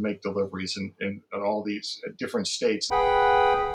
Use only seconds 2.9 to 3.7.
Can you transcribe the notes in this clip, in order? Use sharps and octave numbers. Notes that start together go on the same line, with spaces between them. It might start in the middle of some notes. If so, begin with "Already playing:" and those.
G#4 B4 F#5 G5 B5